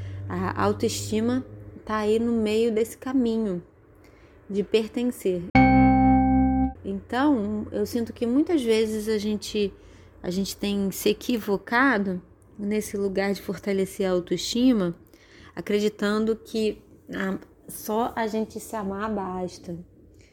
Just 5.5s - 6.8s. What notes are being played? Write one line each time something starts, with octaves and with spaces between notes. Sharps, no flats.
C2 C4 G5 C#7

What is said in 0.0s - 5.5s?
A autoestima está aí no meio desse caminho de pertencer.